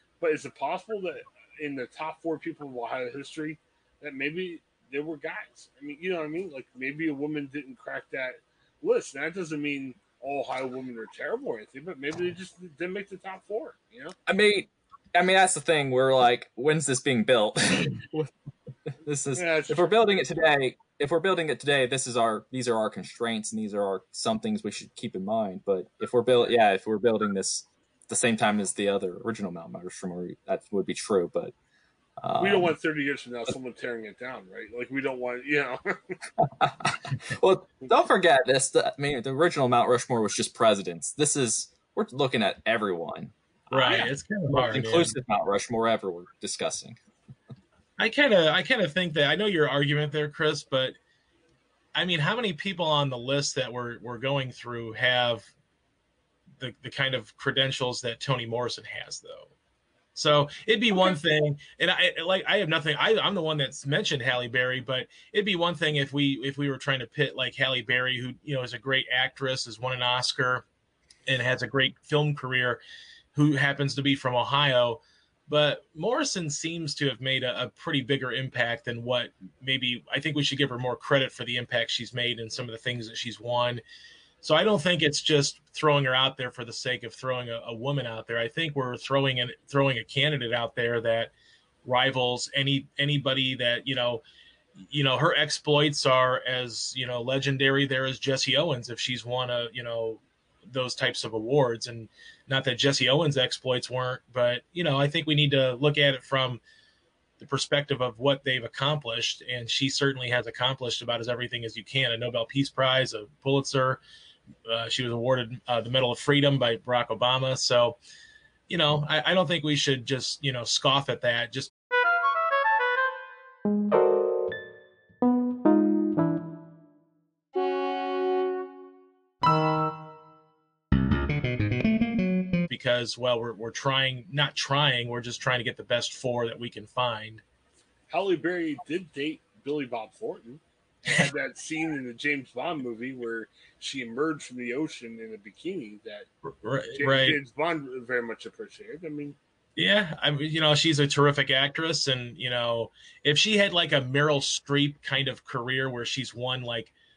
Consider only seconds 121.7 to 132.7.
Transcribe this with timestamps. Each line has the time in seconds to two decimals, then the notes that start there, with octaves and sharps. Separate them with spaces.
121.92 B4
122.04 F5
122.23 C#6
122.35 E5
122.51 C#5
122.64 A5
122.80 B4
122.96 C5
123.65 G#3
123.92 F#4 A4 A#4 C5 D5 D#5
124.52 A6
125.22 B3
125.65 G#3 D#4 F4
126.17 E3 D4 E4
127.55 C#4 F#4
129.43 D#3 B5 E6
130.92 C2
131.11 C#2
131.29 D3
131.44 B2
131.59 G#2
131.71 B2
131.84 A3
132.01 A#3
132.18 F#3
132.53 F3